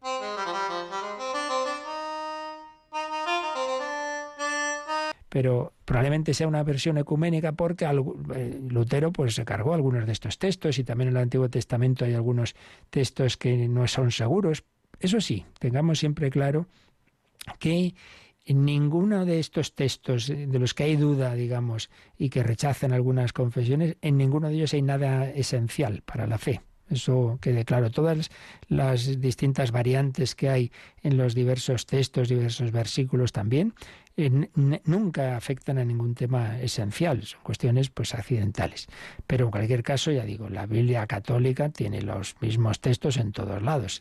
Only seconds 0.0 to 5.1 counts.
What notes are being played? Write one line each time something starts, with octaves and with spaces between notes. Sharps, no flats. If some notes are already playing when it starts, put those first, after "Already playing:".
C4
G#3
G3
F3
G3
F3
G3
G#3
C4
D4
C4
D4
D#4
D#4
D#4
F4
D#4
C4
C4
D4
D4
D#4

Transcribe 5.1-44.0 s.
Pero probablemente sea una versión ecuménica porque eh, Lutero pues, se cargó algunos de estos textos y también en el Antiguo Testamento hay algunos textos que no son seguros. Eso sí, tengamos siempre claro que en ninguno de estos textos de los que hay duda, digamos, y que rechazan algunas confesiones, en ninguno de ellos hay nada esencial para la fe. Eso quede claro. Todas las distintas variantes que hay en los diversos textos, diversos versículos también, nunca afectan a ningún tema esencial. Son cuestiones pues accidentales. Pero en cualquier caso, ya digo, la Biblia católica tiene los mismos textos en todos lados.